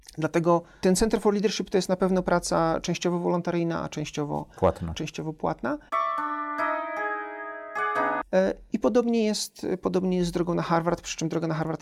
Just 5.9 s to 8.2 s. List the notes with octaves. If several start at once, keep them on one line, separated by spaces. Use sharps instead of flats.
D5 E5 C#6
D4
D#4 E4 D#5
G#4
G#4 D5 F#5
C#3 B3 D4 D#4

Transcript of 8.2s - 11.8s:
E, I podobnie jest, podobnie jest z drogą na Harvard, przy czym droga na Harvard